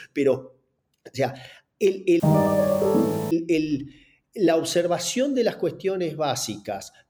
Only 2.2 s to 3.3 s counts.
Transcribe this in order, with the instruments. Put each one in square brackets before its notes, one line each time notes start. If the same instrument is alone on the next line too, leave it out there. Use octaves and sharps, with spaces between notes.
[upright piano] G2 D#3 D#5
D5
D5
C#5
D5
A4
A2 E3